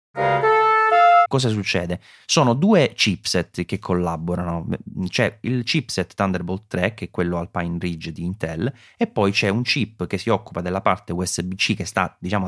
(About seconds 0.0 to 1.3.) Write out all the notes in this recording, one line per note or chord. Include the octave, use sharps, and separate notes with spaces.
D2 G2 C#3 G#3 A#4 F5
A4
F5 E6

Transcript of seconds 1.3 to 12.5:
cosa succede? Sono due chipset che collaborano. C'è il chipset Thunderbolt 3, che è quello Alpine Ridge di Intel, e poi c'è un chip che si occupa della parte USB-C che sta, diciamo,